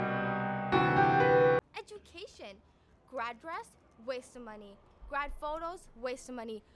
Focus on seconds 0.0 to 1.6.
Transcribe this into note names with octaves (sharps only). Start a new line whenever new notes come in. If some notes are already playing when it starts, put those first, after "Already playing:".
Already playing: C2 B2 G3 F#4
D2 C3 E3 F#4
G4
B4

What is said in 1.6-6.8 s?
education. Grad dress, waste of money. Grad photos, waste of money.